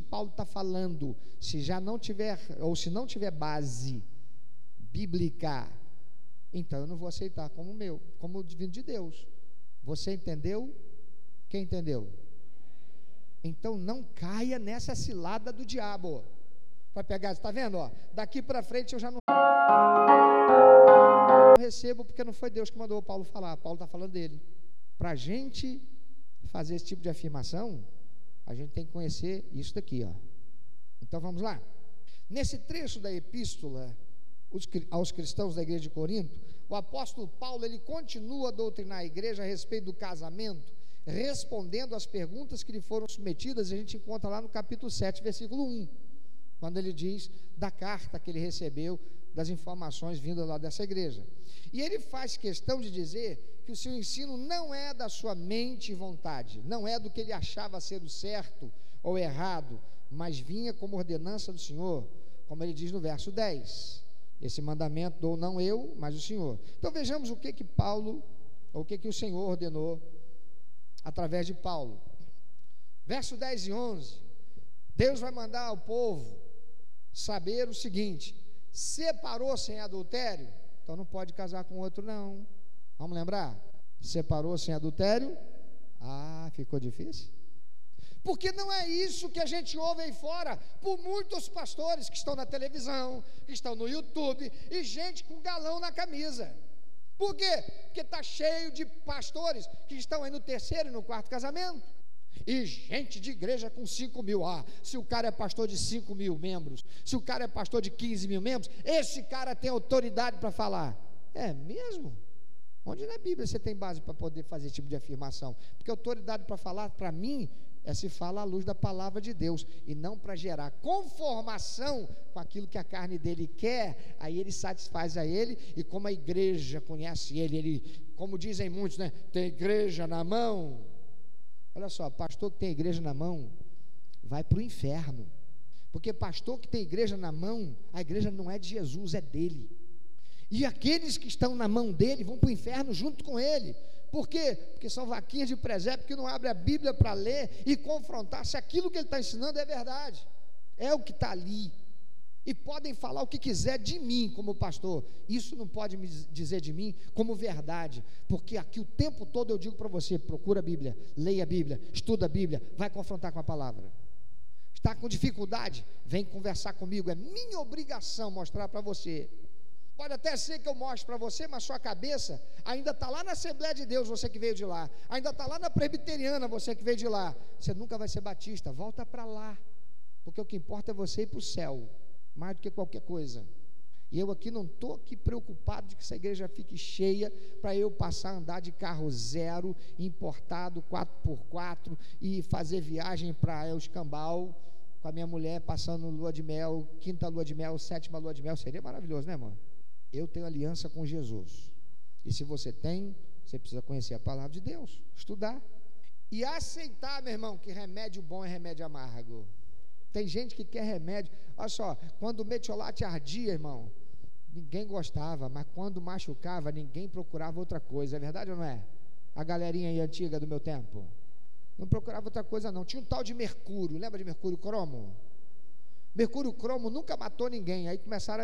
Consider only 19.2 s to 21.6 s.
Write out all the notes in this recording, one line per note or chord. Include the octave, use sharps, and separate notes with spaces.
C#4 F5
G#3
G#4
C#4 A#4
C3
G#3 G#4
C3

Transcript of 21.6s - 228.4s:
recebo, porque não foi Deus que mandou o Paulo falar. Paulo está falando dele. Para a gente fazer esse tipo de afirmação, a gente tem que conhecer isso daqui. Ó. Então vamos lá. Nesse trecho da epístola aos cristãos da igreja de Corinto, o apóstolo Paulo ele continua a doutrinar a igreja a respeito do casamento respondendo às perguntas que lhe foram submetidas, a gente encontra lá no capítulo 7, versículo 1. Quando ele diz da carta que ele recebeu, das informações vindas lá dessa igreja. E ele faz questão de dizer que o seu ensino não é da sua mente e vontade, não é do que ele achava ser o certo ou errado, mas vinha como ordenança do Senhor, como ele diz no verso 10. Esse mandamento dou não eu, mas o Senhor. Então vejamos o que que Paulo, ou o que que o Senhor ordenou através de Paulo. Verso 10 e 11. Deus vai mandar ao povo saber o seguinte: separou sem adultério, então não pode casar com outro, não. Vamos lembrar? Separou sem adultério? Ah, ficou difícil? Porque não é isso que a gente ouve aí fora, por muitos pastores que estão na televisão, que estão no YouTube, e gente com galão na camisa. Por quê? Porque está cheio de pastores que estão aí no terceiro e no quarto casamento. E gente de igreja com 5 mil. Ah, se o cara é pastor de 5 mil membros, se o cara é pastor de 15 mil membros, esse cara tem autoridade para falar. É mesmo? Onde na Bíblia você tem base para poder fazer esse tipo de afirmação? Porque autoridade para falar, para mim, é se fala à luz da palavra de Deus e não para gerar conformação com aquilo que a carne dele quer, aí ele satisfaz a ele e como a igreja conhece ele, ele, como dizem muitos, né, tem igreja na mão. Olha só, pastor que tem igreja na mão vai para o inferno. Porque pastor que tem igreja na mão, a igreja não é de Jesus, é dele. E aqueles que estão na mão dele vão para o inferno junto com ele. Por quê? Porque são vaquinhas de presépio que não abrem a Bíblia para ler e confrontar se aquilo que ele está ensinando é verdade. É o que está ali. E podem falar o que quiser de mim como pastor. Isso não pode me dizer de mim como verdade. Porque aqui o tempo todo eu digo para você: procura a Bíblia, leia a Bíblia, estuda a Bíblia, vai confrontar com a palavra. Está com dificuldade? Vem conversar comigo. É minha obrigação mostrar para você Pode até ser que eu mostre para você, mas sua cabeça ainda está lá na Assembleia de Deus, você que veio de lá. Ainda está lá na Presbiteriana, você que veio de lá. Você nunca vai ser batista, volta para lá. Porque o que importa é você ir para o céu, mais do que qualquer coisa. E eu aqui não estou aqui preocupado de que essa igreja fique cheia para eu passar a andar de carro zero, importado 4x4 e fazer viagem para El Escambau com a minha mulher passando lua de mel, quinta lua de mel, sétima lua de mel. Seria maravilhoso, né, irmão? Eu tenho aliança com Jesus. E se você tem, você precisa conhecer a palavra de Deus, estudar. E aceitar, meu irmão, que remédio bom é remédio amargo. Tem gente que quer remédio. Olha só, quando o metiolate ardia, irmão, ninguém gostava, mas quando machucava, ninguém procurava outra coisa. É verdade ou não é? A galerinha aí antiga do meu tempo. Não procurava outra coisa, não. Tinha um tal de mercúrio. Lembra de mercúrio cromo? Mercúrio cromo nunca matou ninguém. Aí começaram